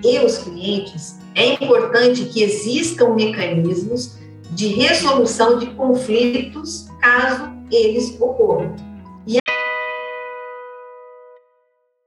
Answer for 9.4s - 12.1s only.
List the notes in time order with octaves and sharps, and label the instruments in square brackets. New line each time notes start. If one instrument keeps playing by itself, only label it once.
[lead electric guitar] B4 D#5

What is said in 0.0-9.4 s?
e os clientes, é importante que existam mecanismos de resolução de conflitos caso eles ocorram. E